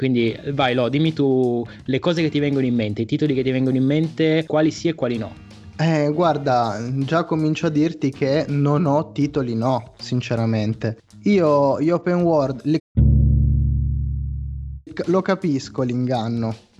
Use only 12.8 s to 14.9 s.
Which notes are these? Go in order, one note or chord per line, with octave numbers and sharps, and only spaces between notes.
C#2 A2